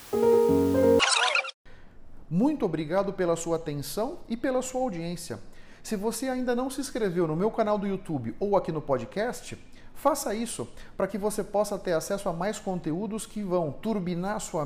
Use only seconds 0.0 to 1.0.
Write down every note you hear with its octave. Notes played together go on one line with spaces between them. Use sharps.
A#3 G#4
A#4
G#4
F#2
C5
A#3 A#4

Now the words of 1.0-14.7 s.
Muito obrigado pela sua atenção e pela sua audiência. Se você ainda não se inscreveu no meu canal do YouTube ou aqui no podcast, Faça isso para que você possa ter acesso a mais conteúdos que vão turbinar sua